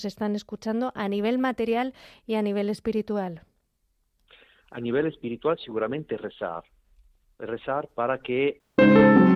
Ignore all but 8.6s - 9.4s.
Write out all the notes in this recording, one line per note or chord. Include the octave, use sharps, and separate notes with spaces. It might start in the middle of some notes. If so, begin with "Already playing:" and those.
C#3 G#3 D#4 C5
A4
F#3 C4 F#4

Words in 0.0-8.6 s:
están escuchando, a nivel material y a nivel espiritual? A nivel espiritual seguramente rezar, rezar para que